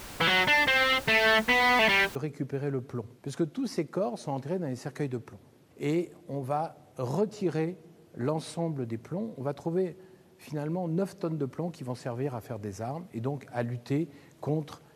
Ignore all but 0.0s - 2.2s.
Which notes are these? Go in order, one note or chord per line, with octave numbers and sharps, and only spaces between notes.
E3
F#3
D4
C4
A3
B3
A3
G3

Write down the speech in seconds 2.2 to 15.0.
récupérer le plomb, puisque tous ces corps sont entrés dans les cercueils de plomb. Et on va retirer l'ensemble des plombs, on va trouver finalement 9 tonnes de plomb qui vont servir à faire des armes et donc à lutter contre